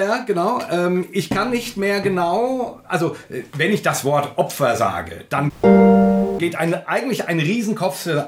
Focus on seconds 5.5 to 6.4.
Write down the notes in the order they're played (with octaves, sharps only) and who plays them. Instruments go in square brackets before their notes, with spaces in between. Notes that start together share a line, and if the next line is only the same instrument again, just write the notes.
[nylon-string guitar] G3 G4 A#4 F5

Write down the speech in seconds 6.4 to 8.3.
geht ein, eigentlich ein Riesenkopf,